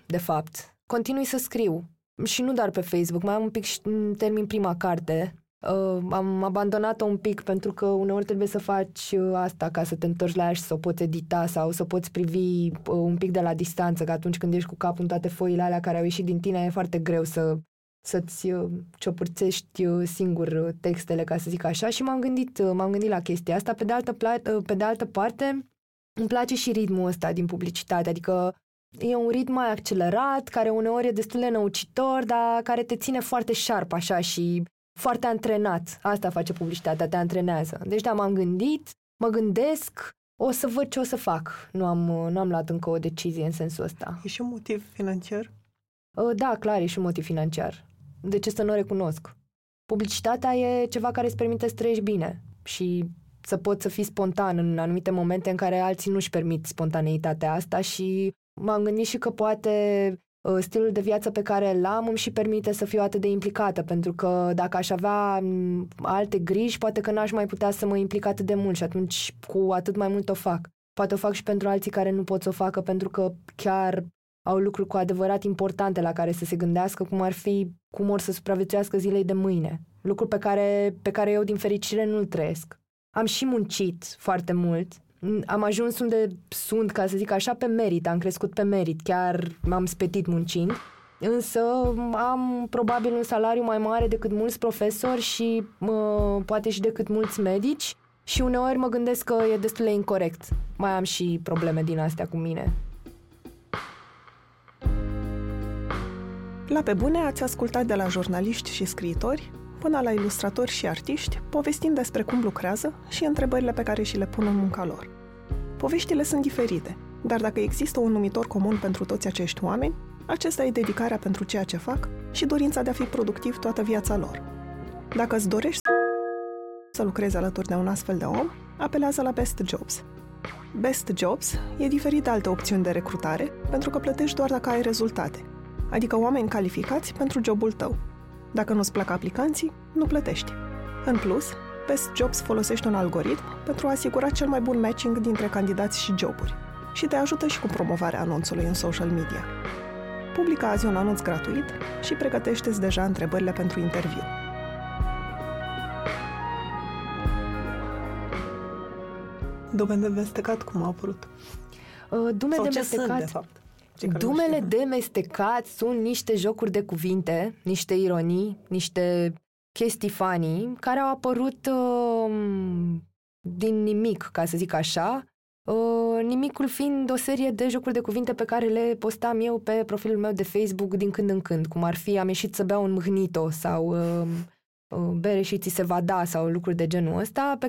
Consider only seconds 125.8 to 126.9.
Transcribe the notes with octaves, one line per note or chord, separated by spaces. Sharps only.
F4 A#4 F5 D#6 G#6